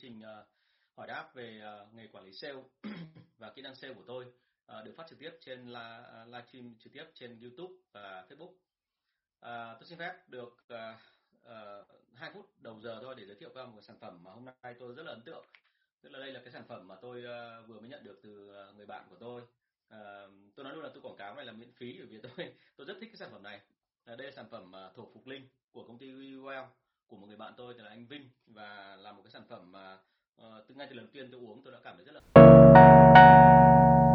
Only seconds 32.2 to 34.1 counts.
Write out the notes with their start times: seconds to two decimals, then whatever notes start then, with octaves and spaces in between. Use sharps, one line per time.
32.36 C#2 C#3 E3 A#3 C#5 E5
32.75 F#5 A#5
33.15 F#5 A#5